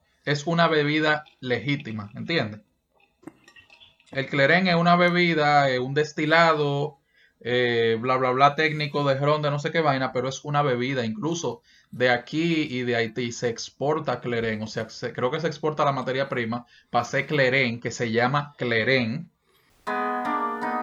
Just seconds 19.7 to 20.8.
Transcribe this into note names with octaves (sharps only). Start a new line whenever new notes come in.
G#3 B3
A#3 D4
B3 D#4